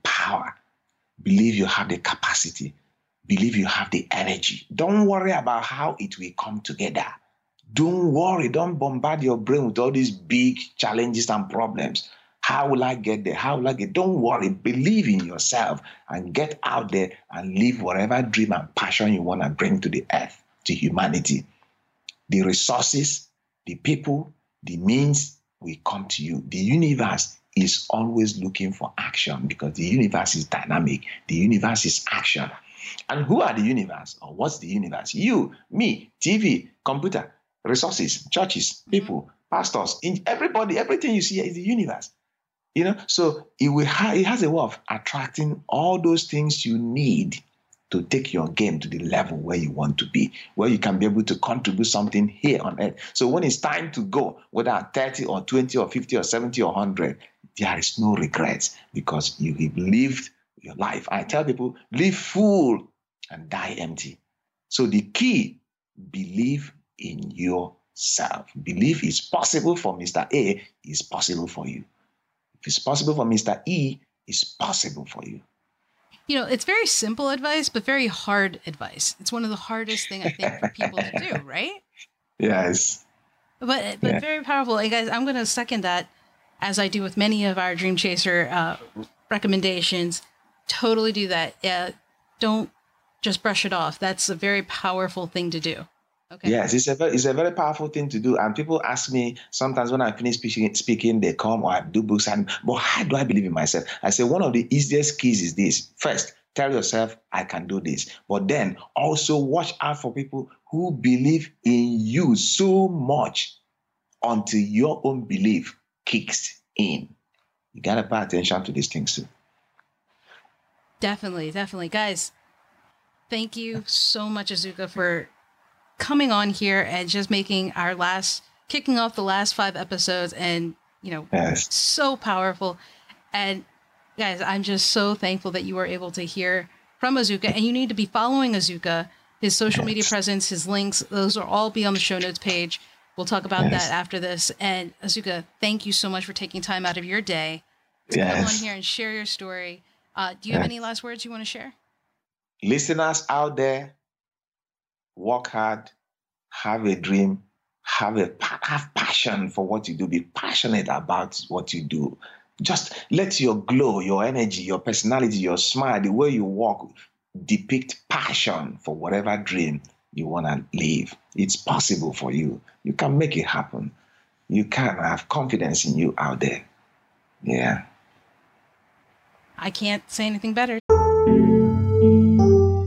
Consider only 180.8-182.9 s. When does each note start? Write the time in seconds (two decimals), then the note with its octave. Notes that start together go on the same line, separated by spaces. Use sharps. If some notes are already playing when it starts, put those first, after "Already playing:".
180.89 E2 A4
181.26 C3 F#3 A3
181.64 G2
182.01 E3 A3
182.38 F#2 G4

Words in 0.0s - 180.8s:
power. Believe you have the capacity. Believe you have the energy. Don't worry about how it will come together. Don't worry. Don't bombard your brain with all these big challenges and problems. How will I get there? How will I get? Don't worry. Believe in yourself and get out there and live whatever dream and passion you want to bring to the earth, to humanity. The resources, the people, the means will come to you. The universe is always looking for action because the universe is dynamic. The universe is action. And who are the universe? Or what's the universe? You, me, TV, computer, resources, churches, people, mm-hmm. pastors, in everybody, everything you see is the universe. You know, so it will ha- it has a way of attracting all those things you need to take your game to the level where you want to be, where you can be able to contribute something here on earth. So when it's time to go, whether at 30 or 20 or 50 or 70 or 100, there is no regrets because you have lived your life. I tell people, live full and die empty. So the key, believe in yourself. Believe it's possible for Mr. A, it's possible for you. If it's possible for Mr. E, it's possible for you. You know, it's very simple advice, but very hard advice. It's one of the hardest thing I think for people to do, right? Yes. But but Yeah. very powerful. And guys, I'm going to second that as I do with many of our Dream Chaser uh, recommendations. Totally do that. Yeah, don't just brush it off. That's a very powerful thing to do. Okay. Yes, it's a very, it's a very powerful thing to do. And people ask me sometimes when I finish speaking, speaking, they come or I do books and but how do I believe in myself? I say one of the easiest keys is this. First, tell yourself I can do this. But then also watch out for people who believe in you so much until your own belief kicks in. You gotta pay attention to these things too. Definitely, definitely. Guys, thank you so much, Azuka, for coming on here and just making our last, kicking off the last five episodes and, you know, Yes. so powerful. And guys, I'm just so thankful that you were able to hear from Azuka. And you need to be following Azuka, his social media presence, his links, those will all be on the show notes page. We'll talk about Yes. that after this. And Azuka, thank you so much for taking time out of your day to come on here and share your story. Uh, do you have any last words you want to share? listeners out there, work hard, have a dream, have a have passion for what you do. Be passionate about what you do. Just let your glow, your energy, your personality, your smile, the way you walk, depict passion for whatever dream you want to live. It's possible for you. You can make it happen. You can have confidence in you out there. Yeah. I can't say anything better,